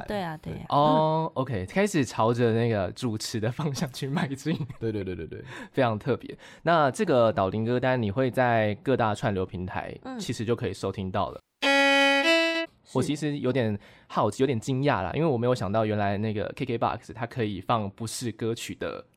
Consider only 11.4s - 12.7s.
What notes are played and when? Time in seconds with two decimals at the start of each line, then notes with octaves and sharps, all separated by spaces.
11.62 C#4
12.24 E4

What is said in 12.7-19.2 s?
嗯、我其实有点好奇，有点惊讶啦，因为我没有想到，原来那个 KKBOX 它可以放不是歌曲的